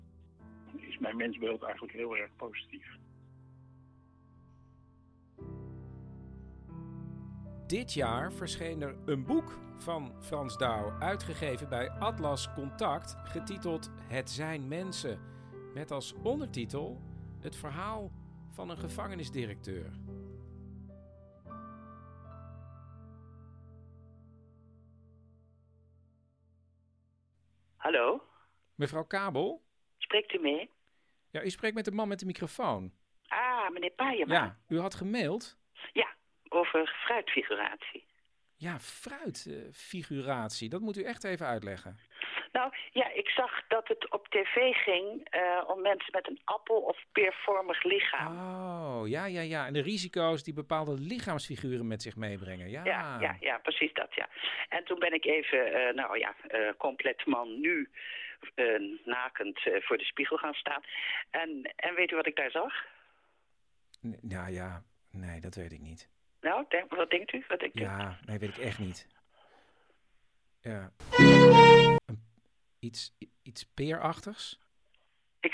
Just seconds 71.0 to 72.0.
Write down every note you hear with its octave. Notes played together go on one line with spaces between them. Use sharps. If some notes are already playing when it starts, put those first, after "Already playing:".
C#3 F3 G#3 B4
A#4